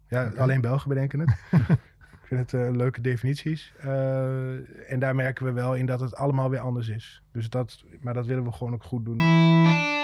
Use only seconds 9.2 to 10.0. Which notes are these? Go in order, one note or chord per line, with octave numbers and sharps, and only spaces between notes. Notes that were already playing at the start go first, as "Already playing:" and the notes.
Already playing: E3 E4
D4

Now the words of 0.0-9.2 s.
Ja, alleen Belgen bedenken het. Ik vind het eh, leuke definities. Eh, en daar merken we wel in dat het allemaal weer anders is. Dus dat, maar dat willen we gewoon ook goed doen.